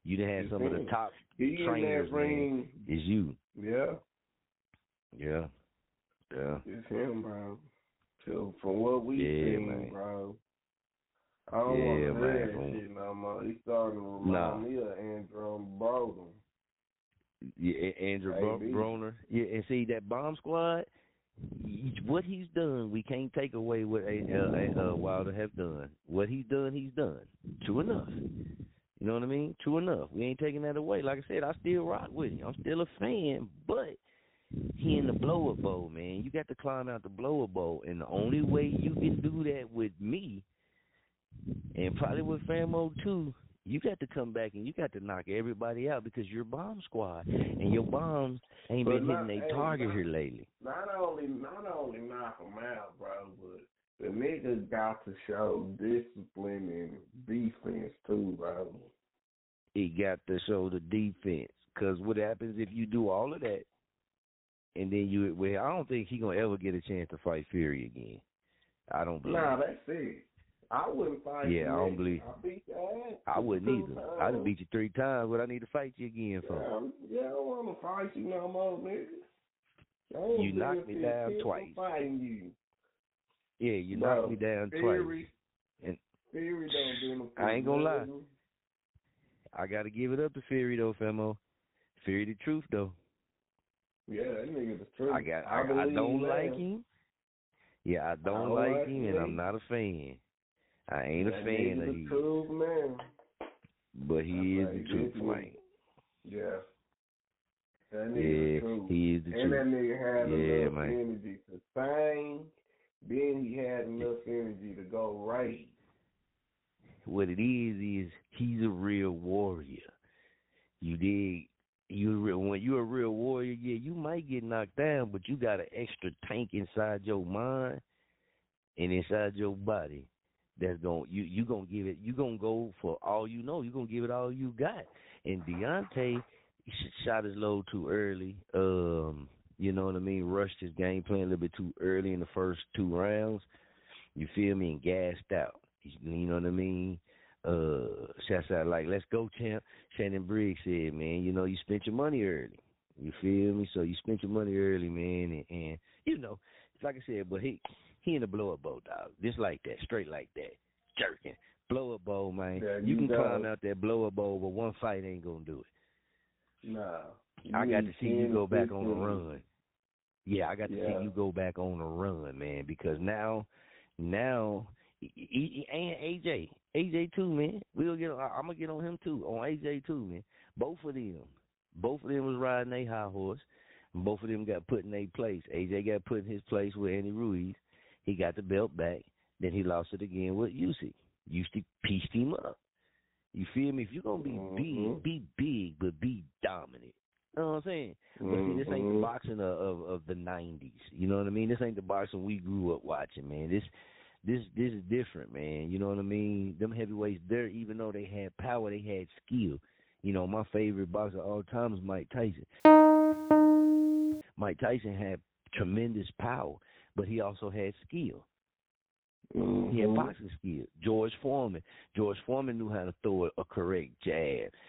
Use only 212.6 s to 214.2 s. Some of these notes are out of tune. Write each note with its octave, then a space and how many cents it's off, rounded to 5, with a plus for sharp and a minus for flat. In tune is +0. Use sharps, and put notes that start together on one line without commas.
D#4 -5
D#4 -25